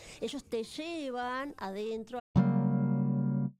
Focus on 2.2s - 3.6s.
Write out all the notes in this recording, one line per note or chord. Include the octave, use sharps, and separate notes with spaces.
C#3 F#3 G3 A#3